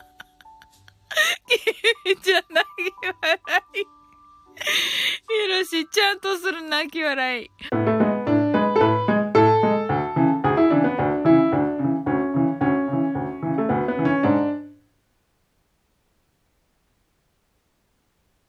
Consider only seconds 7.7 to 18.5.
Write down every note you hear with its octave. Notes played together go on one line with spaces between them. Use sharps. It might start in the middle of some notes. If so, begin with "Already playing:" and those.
A2 B3
A3
G#3 B3
A2 D4
G#3 B4
A4
A2 B4
G#3
A2 A4
G#3
D2
C#3 E3
D2 G#4
E4
C#3 E3 D4
B3
D2 D4
C#3 E3 E4
D2 D4
C#3
E3
D2 C#4
C#3 E3
D2 C#4
C#3
E3
D2
C#3 E3
A3
D2 B3
B3
C#3 E3
C#4
G#2 D4